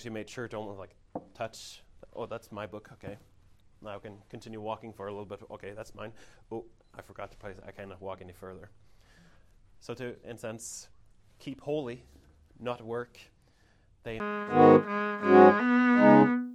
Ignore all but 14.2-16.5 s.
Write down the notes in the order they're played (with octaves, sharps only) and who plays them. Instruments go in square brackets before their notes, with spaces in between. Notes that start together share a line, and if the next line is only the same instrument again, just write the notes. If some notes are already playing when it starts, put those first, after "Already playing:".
Already playing: [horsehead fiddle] G#3
[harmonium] G#2 D#3 B3 F#4 [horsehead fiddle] G#3
[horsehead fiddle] G#3
[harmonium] G#2 F#3 C#4 F#4 [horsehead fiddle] G#3
[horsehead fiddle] B3
[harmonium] C#3 G#3 D#4